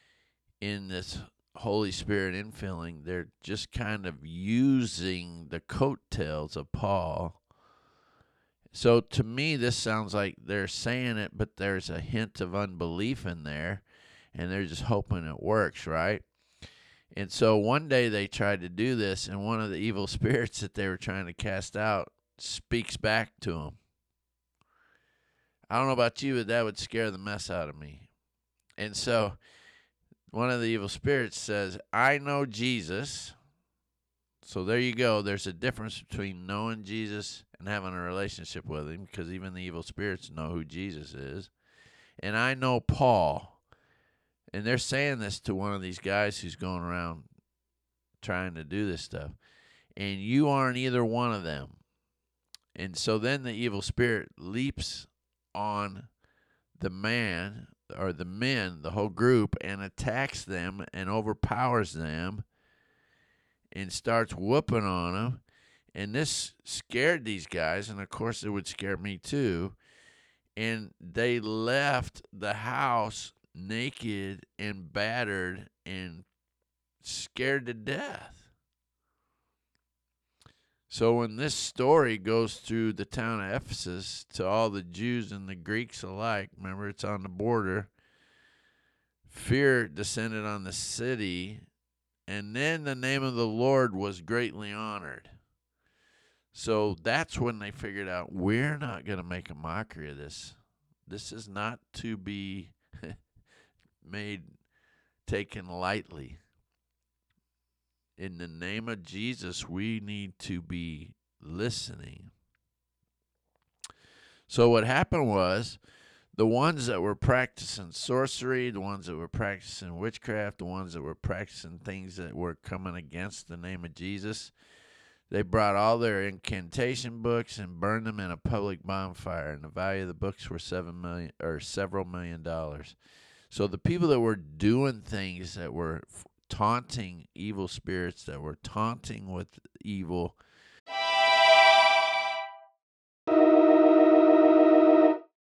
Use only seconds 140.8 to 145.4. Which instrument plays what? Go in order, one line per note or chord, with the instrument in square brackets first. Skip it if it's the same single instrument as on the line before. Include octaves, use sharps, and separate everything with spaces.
[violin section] E5 G5 B5 D6
[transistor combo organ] D#4 E4 F#4 A#4 D#5 E5